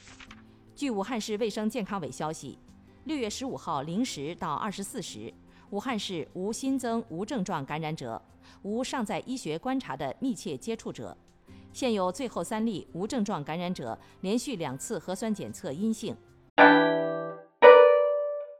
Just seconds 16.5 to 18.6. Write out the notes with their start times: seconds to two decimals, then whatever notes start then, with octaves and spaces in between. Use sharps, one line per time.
16.58 E3 D4 E4 G4
17.62 A#4 B4 D5